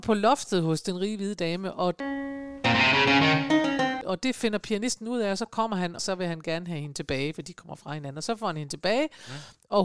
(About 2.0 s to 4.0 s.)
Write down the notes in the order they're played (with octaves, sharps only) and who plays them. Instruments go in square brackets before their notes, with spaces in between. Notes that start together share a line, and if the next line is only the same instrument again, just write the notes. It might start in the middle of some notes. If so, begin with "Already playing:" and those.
Already playing: [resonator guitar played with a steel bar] C#4
[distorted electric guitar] A#2 [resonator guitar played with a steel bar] C4
[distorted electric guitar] A#2
C3
C#3
[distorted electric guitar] C#3 [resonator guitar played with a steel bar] C#4
[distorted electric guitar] D#3
[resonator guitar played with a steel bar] D#4
C#4
C4